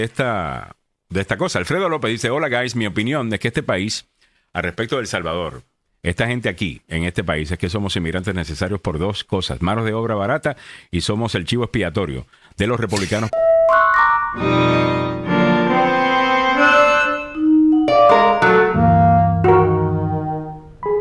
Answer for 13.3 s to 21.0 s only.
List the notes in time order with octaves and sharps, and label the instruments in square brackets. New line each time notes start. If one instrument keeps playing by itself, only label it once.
[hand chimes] E5
C6 C#6 E6 F#6
A#5 D6 A#6
[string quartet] F2 B2 G3 D#4 D#5
D3 F3 F#3 A#3 D4 A#4
B3 C4 C5
D4 C5 D5 E6 F#6
[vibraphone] D#4
F#5
[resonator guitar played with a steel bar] D5 [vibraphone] F5
[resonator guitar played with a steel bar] G#3 A#4
[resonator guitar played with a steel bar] F#3 A3 [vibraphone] F#4 A4
[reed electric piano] D2 G2 E3 [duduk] A#3
[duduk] D#3 [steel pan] F#4 A#4
[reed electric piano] G#4 B5